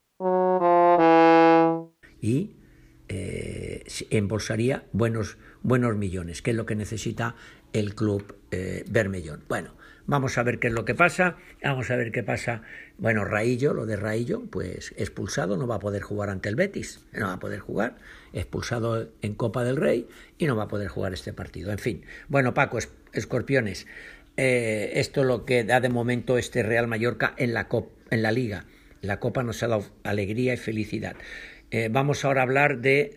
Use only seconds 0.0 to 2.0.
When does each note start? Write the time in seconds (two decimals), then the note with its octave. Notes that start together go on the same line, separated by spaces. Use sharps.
0.21 F#3
0.60 F3
0.99 E3